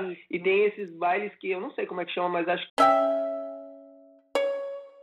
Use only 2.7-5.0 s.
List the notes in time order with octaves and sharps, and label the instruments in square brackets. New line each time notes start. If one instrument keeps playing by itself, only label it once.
[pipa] C#4 E5 G5
C#5